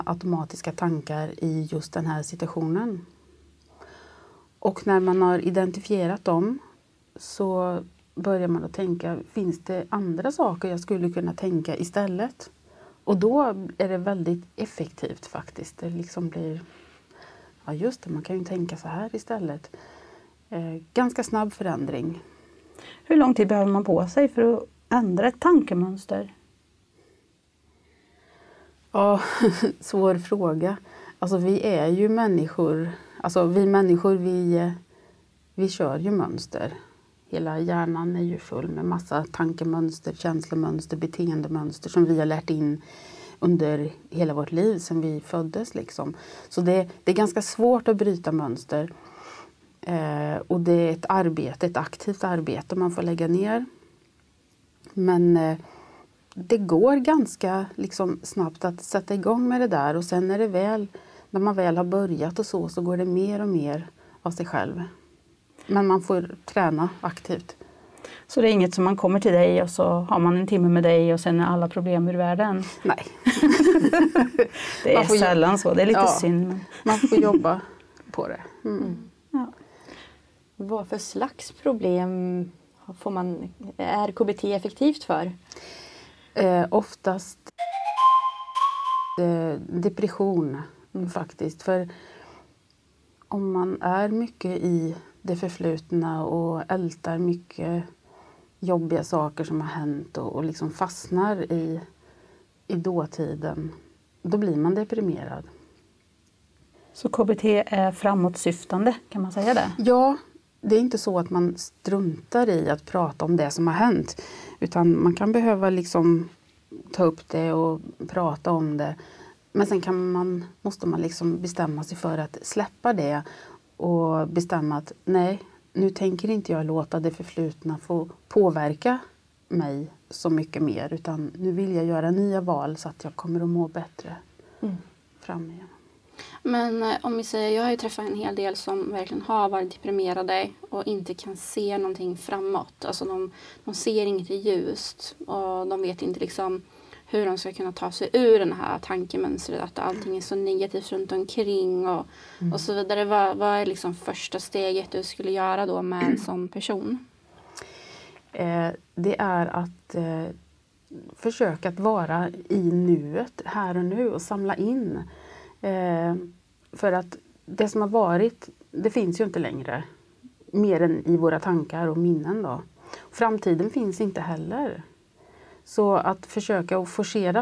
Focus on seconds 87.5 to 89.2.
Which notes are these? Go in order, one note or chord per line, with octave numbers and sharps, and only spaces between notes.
F5
G5
G#5
C6
C6
C#6
C6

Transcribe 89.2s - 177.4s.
eh, depression faktiskt. För om man är mycket i det förflutna och ältar mycket jobbiga saker som har hänt och, och liksom fastnar i, i dåtiden, då blir man deprimerad. Så KBT är framåtsyftande, kan man säga det? Ja, det är inte så att man struntar i att prata om det som har hänt. Utan man kan behöva liksom ta upp det och prata om det. Men sen kan man, måste man liksom bestämma sig för att släppa det och bestämma att nej, nu tänker inte jag låta det förflutna få påverka mig så mycket mer utan nu vill jag göra nya val så att jag kommer att må bättre Mm. fram igen. Men eh, om vi säger, jag har ju träffat en hel del som verkligen har varit deprimerade och inte kan se någonting framåt. Alltså de, de ser inget ljust och de vet inte liksom hur de ska kunna ta sig ur den här tankemönstret. Att allting är så negativt runt omkring och, och så vidare. Vad, vad är liksom första steget du skulle göra då med en sån person? Eh, det är att eh, försöka att vara i nuet, här och nu och samla in. Eh, för att det som har varit, det finns ju inte längre. mer än i våra tankar och minnen. Då. Framtiden finns inte heller. Så att försöka att forcera